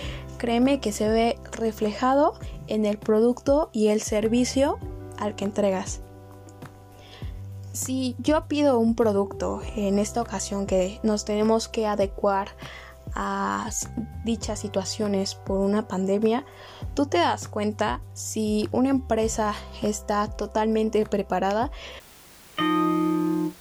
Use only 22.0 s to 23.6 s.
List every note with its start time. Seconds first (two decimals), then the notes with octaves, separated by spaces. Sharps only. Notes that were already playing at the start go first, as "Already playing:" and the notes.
22.59 F3 D#4 D#5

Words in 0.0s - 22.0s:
créeme que se ve reflejado en el producto y el servicio al que entregas. Si yo pido un producto en esta ocasión que nos tenemos que adecuar a dichas situaciones por una pandemia, tú te das cuenta si una empresa está totalmente preparada